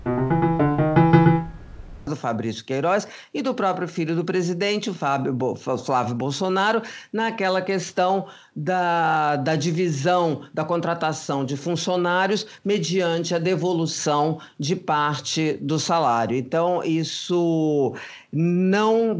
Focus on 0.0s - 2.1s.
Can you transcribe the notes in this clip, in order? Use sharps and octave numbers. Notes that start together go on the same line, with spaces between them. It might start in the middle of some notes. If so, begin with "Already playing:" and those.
B2
C3
E3
E3
D3
D#3
E3
E3
E3